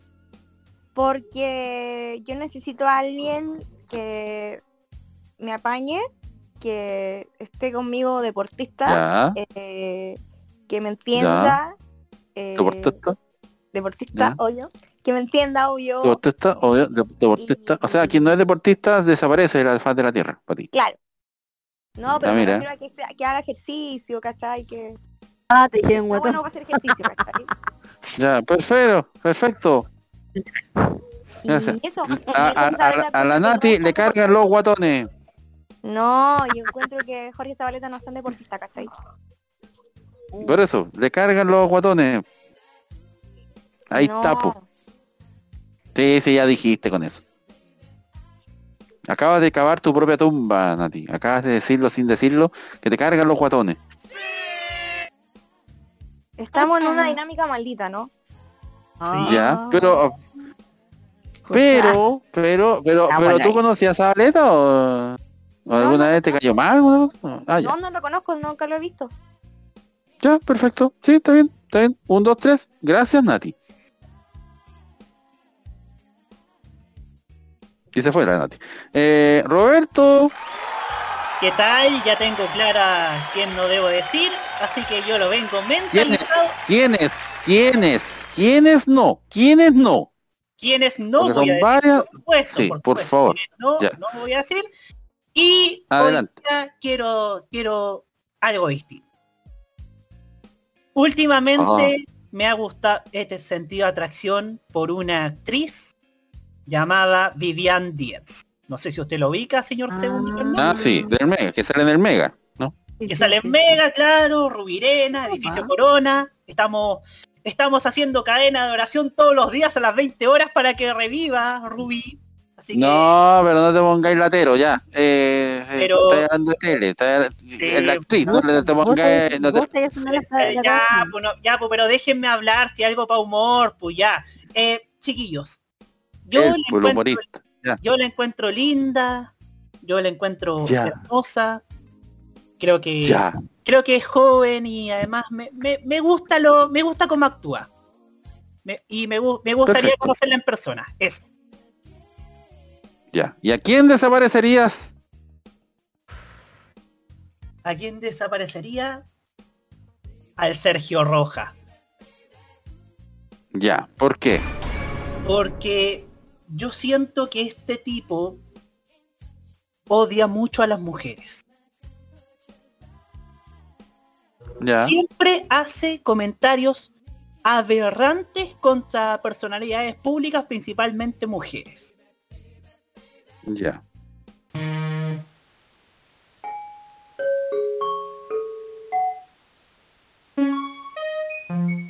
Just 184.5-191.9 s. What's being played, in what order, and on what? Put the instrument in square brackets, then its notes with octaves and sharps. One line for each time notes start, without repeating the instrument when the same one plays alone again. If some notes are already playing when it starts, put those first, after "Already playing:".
[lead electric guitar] D#3
[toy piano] G#5
C#5
G#4
C#6
A4
F#5
[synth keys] C#4
C#6
D#5
D#7
F3
C#7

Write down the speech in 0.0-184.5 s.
Porque yo necesito a alguien que me apañe, que esté conmigo deportista, eh, que me entienda, eh, ¿Deportista? deportista, Ya. obvio, que me entienda, obvio, ¿Deportista? Obvio, de- deportista. O sea, quien no es deportista desaparece de la faz de la tierra, para ti. claro. No, pero Ah, me mira. refiero a que, sea- que haga ejercicio, ¿cachai? Que Ah, te está guatón. bueno para hacer ejercicio, ¿cachai? Ya, perfecto, perfecto. Y eso, A, a- la Nati le cargan los guatones. No, yo encuentro que Jorge Zabaleta no es tan deportista, ¿cachai? Por eso, le cargan los guatones. Ahí No. está, po. Sí, sí, ya dijiste con eso. Acabas de cavar tu propia tumba, Nati. Acabas de decirlo sin decirlo, que te cargan los guatones. Estamos en una dinámica maldita, ¿no? Ya, pero... Pero, pero, pero, Ah, pero bueno, ¿tú conocías a Zabaleta o, alguna vez te cayó mal? Ah. No, no lo conozco, nunca lo he visto. Ya, perfecto. Sí, está bien, está bien. Un, dos, tres. Gracias, Nati. Y se fue la Nati. Eh, Roberto. ¿Qué tal? Ya tengo clara quién no debo decir, así que yo lo vengo mentalizado. ¿Quiénes? ¿Quiénes? ¿Quiénes no? ¿Quiénes no? ¿Quiénes no Porque voy a son decir? varias. Por supuesto, Sí, por favor. ¿Quiénes No, Ya. no voy a decir. Y hoy Adelante. día quiero, quiero algo distinto. Últimamente me ha gustado este sentido de atracción por una actriz llamada Vivian Dietz. No sé si usted lo ubica, señor Segundo. Fernández. Ah, sí, del Mega, que sale en el Mega, ¿no? que sale en Mega, claro, Rubirena, Edificio Corona. Estamos, estamos haciendo cadena de oración todos los días a las 20 horas para que reviva Rubí. Así que No, pero no te pongáis latero, ya. Eh, eh, Pero- Estás hablando de tele, estás- es la actriz, no le te Vos pongáis... no te- vos te haciendo la- la ya, pues, no, ya, pues, pero déjenme hablar si algo para humor, pues ya. Eh, chiquillos, yo Él, la pues, el encuentro, yo la encuentro linda, yo la encuentro Ya. hermosa, creo que Ya. creo que es joven y además me, me, me gusta lo me gusta cómo actúa Me- y me, me gustaría Perfecto. conocerla en persona eso Ya. ¿Y a quién desaparecerías? a quién desaparecería al Sergio Roja Ya. ¿Por qué? porque yo siento que este tipo odia mucho a las mujeres Ya. siempre hace comentarios aberrantes contra personalidades públicas principalmente mujeres Ya.